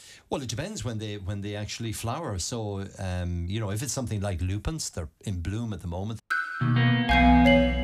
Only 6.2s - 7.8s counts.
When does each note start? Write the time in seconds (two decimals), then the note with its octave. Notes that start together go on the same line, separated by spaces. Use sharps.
6.30 E6 F#6 G6
6.61 D#2 B2
6.76 A#3 B3
7.09 B1 E2 B3 F5 G#5 G6 C7
7.45 C#5 C7 F#7